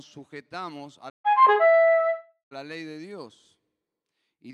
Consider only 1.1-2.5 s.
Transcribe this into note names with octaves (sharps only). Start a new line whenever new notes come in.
G#5
C6
G#4
E5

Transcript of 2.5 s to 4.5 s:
la ley de Dios. Y